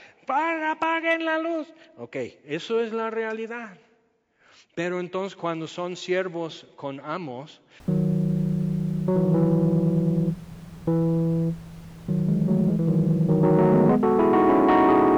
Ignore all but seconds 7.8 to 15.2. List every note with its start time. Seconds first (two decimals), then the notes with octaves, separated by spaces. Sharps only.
7.88 D#3 F#3
9.08 F#3
9.16 E3
9.24 D#3
9.34 E3
10.88 E3
12.08 D#3 F#3
12.28 E3 G#3
12.48 F#3 A3
12.68 E3 G#3
12.79 E3
12.88 D#3 F#3
13.08 E3
13.28 D#3 F#3
13.43 D#3 F#3
13.58 F#3 A3
13.73 G#3 B3
13.89 G#3 B3
14.03 F#4 A4
14.19 E4 G#4
14.33 D#4 F#4
14.49 C#4 E4
14.68 D#4 F#4
14.89 E4 G#4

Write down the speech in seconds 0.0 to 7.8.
Paga, apaguen la luz. Ok, eso es la realidad. Pero entonces cuando son siervos con amos,